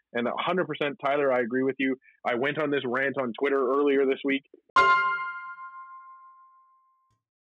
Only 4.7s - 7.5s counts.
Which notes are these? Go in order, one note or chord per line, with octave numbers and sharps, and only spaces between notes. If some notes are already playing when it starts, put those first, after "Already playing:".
C6 F6 C7